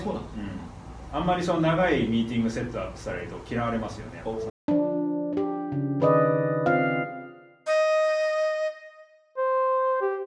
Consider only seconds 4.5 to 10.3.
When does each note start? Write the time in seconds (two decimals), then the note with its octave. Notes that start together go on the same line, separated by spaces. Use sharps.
4.68 F3 D4
5.33 D4 G4
5.72 C#3
6.00 D#3 G#4 B4 D5 D#5
6.66 C4 F4 F5
7.67 D#5
9.37 C5
10.01 G4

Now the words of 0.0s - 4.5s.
うん、あんまりその長いミーティングセットアップされると嫌われますよね。